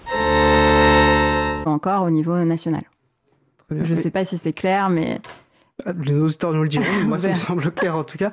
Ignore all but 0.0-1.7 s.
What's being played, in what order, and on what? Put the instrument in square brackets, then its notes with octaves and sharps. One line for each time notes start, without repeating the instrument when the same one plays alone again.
[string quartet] D2 A4 C5 A#5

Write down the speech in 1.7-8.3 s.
encore au niveau national. Je ne sais pas si c'est clair, mais les auditeurs nous le diront, moi ça me semble clair en tout cas.